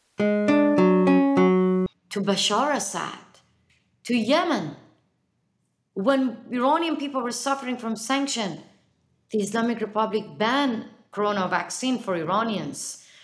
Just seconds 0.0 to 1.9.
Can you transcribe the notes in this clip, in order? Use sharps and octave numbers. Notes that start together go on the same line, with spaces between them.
G#3
D4
F#3
C#4
F#3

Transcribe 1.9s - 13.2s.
to Bashar Assad, to Yemen. When Iranian people were suffering from sanction, the Islamic Republic banned corona vaccine for Iranians.